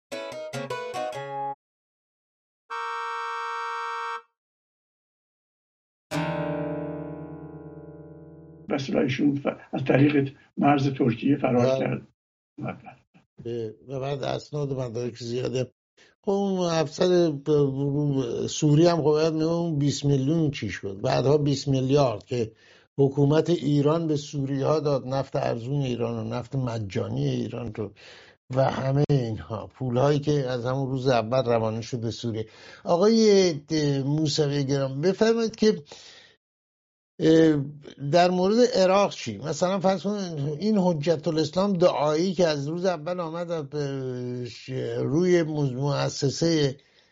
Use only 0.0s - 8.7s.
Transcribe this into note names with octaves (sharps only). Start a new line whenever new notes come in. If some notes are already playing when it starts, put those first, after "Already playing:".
C#4 E4 A4 B4
D#4 A#4
C#3 A#3 C4 C#4
A3 A#3 B4
C4 D#4 F4 F#4
C#3 C#4 G#5
A#4 C#6 D6 E6 G6
E2 D3 D#3